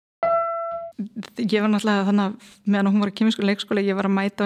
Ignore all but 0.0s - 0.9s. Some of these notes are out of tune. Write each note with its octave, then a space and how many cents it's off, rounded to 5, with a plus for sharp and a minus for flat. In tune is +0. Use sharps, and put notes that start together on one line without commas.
E5 +30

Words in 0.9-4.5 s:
ég var náttúrulega þannig að meðan hún var í kýmvesku leikskóla, ég var að mæta